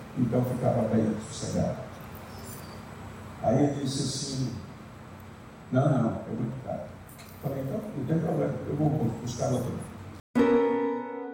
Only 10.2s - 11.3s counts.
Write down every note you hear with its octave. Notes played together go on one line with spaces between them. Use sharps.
B3 C#4 A4 A#4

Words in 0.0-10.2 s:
então ficava bem sossegado. Aí ele disse assim, não, não, é muito caro. Falei, então, não tem problema, eu vou buscar outro.